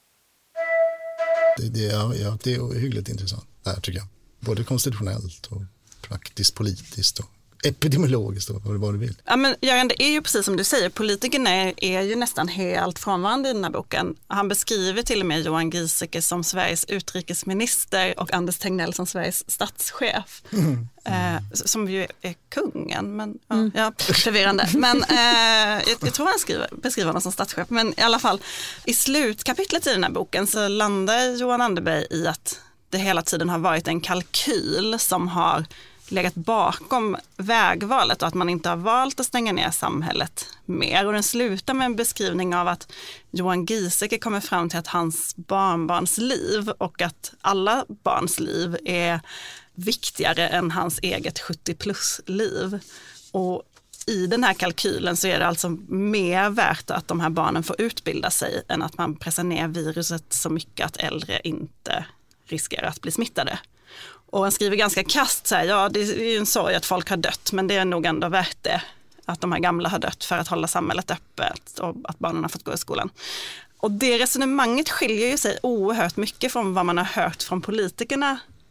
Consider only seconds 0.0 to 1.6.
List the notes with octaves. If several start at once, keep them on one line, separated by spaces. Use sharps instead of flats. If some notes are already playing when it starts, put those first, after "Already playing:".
E5
E5
E5